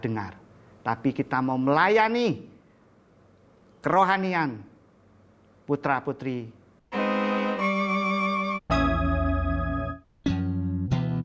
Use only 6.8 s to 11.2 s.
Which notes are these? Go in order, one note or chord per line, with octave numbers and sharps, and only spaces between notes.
G#3 B3 C4 D#4
G3 D5 C#6 D6
A#1 E2 C#4 E5 D#6 G#6
F#2 F3 C#4
D2 B2 E3 B3